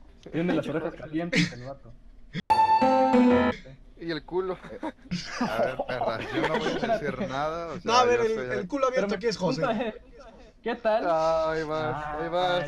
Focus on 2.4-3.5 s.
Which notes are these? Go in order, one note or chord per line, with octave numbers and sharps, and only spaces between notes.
A5
C4
B3
F1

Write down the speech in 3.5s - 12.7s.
Y el culo. A ver, perra, yo no voy a decir nada. O sea, No, a ver, el, soy- el culo abierto aquí es José. ¿Qué tal? Ahí vas, Ah, ahí vas.